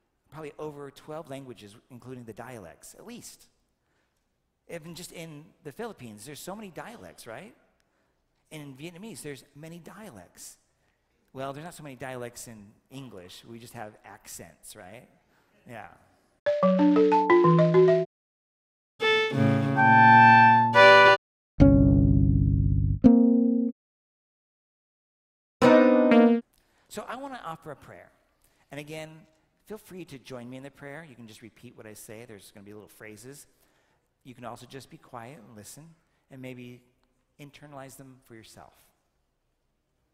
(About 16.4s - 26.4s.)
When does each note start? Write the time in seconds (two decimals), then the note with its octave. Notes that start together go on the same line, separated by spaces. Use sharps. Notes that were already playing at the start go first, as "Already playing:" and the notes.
16.46 D5
16.63 F#3
16.79 D4
16.96 A4
17.12 A5
17.30 F4
17.44 E3
17.59 D#5
17.74 F#4
17.88 E5
19.01 A4
19.34 A2 C#3
19.77 A#2 G5 A5
20.75 G4 B4 D5
21.60 G1 C2 C#4
23.04 A#3 C4
25.62 B3 C4 D4 D#4
26.11 A#3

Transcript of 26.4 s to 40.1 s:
So I want to offer a prayer. And again, feel free to join me in the prayer. You can just repeat what I say. There's going to be little phrases. You can also just be quiet and listen and maybe internalize them for yourself.